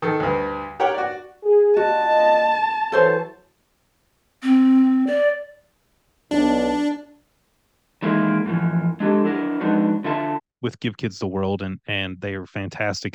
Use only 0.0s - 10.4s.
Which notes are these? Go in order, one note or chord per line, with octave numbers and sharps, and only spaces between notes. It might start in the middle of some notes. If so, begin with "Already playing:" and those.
D#3 A4
D2 G2
G4 A#4 C#5 F#5 G5
F#4 D5
G#4
A#2 F#4 D#5 A5
E3 F#3 A4 C5 C#5
C4
D5
B1 D4
D#3 E3 G#3 A#3 E4
F#2 A2 E3 F3
G#3 D4 G4 A4
F#3 D4 E4 A#4
F2 G#3 D4 D#4 F#4 B4
D3 F4 E5 A5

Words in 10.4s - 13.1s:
with Give Kids the World and and they were fantastic.